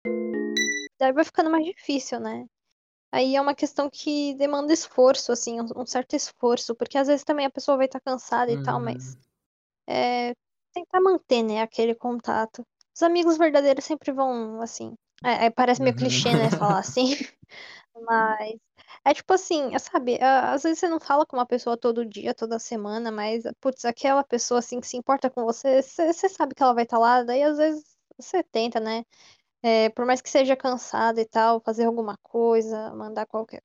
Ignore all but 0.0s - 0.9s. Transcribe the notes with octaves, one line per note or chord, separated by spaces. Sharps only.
A3 F4 A#4 B4 C7
D4 G#4 A#6
B6